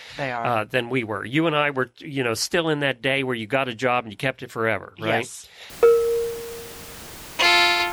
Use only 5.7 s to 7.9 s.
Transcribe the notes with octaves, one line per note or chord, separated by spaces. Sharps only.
A#4
F4 A4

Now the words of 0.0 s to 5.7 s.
They are. Uh, than we were. You and I were, you know, still in that day where you got a job and you kept it forever, right? Yes.